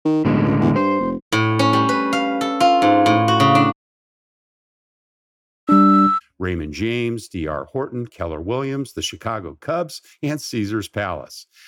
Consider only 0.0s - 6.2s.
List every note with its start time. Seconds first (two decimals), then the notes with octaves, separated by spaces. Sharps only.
0.05 D#3
0.25 B1 A2 D3 G#3
0.45 C#2
0.61 E2
0.76 G2 C5
1.00 F1
1.32 A2
1.59 C#4
1.73 G3
1.89 B4
2.13 F5
2.41 A4
2.60 F4
2.82 G#2
3.06 A2
3.28 F#4
3.40 C#3
3.55 D4
5.69 G3 D4 E6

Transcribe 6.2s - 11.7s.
Raymond James, DR Horton, Keller Williams, the Chicago Cubs, and Caesars Palace.